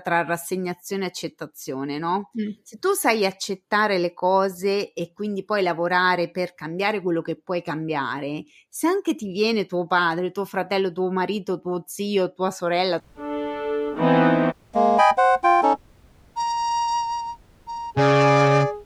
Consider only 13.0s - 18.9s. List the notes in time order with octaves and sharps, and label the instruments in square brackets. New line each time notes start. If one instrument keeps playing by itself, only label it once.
[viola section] D4 A4
E3 B3 C4 D#4
[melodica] G#3 A#3
D#5 G5 G#5 B5
C5 F#5
F4 G5
C#4 D#4 A4
[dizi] A#5
A#5
[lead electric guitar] C#3 [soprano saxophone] G#4 [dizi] D5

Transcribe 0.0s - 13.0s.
tra rassegnazione e accettazione, no? Mm. Se tu sai accettare le cose e quindi poi lavorare per cambiare quello che puoi cambiare, se anche ti viene tuo padre, tuo fratello, tuo marito, tuo zio, tua sorella,